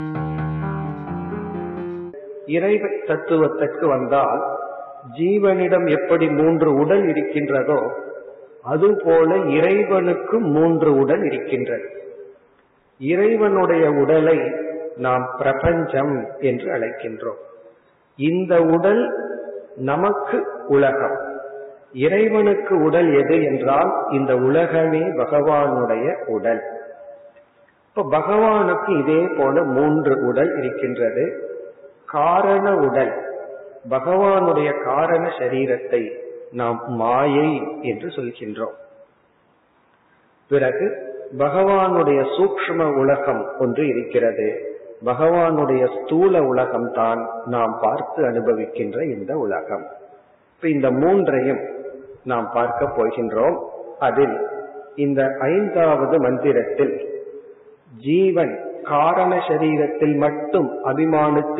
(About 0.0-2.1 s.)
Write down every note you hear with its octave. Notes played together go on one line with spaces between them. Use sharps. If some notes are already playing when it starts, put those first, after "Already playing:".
Already playing: D#3
D#2
D#2
G3
D3
F2
G#3
F3
F3